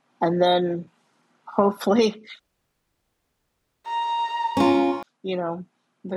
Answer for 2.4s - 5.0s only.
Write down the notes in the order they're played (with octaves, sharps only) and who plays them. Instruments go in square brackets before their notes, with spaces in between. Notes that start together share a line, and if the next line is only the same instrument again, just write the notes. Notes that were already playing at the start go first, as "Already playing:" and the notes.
[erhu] A#5
[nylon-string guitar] C#4 F4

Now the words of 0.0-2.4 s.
And then hopefully